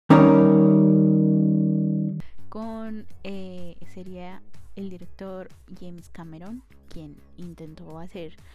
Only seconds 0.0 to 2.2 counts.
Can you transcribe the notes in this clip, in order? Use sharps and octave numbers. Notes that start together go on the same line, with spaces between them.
D#3 G3 C#4 D#4 A#4 C#5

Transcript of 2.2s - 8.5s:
con eh, sería el director James Cameron quien intentó hacer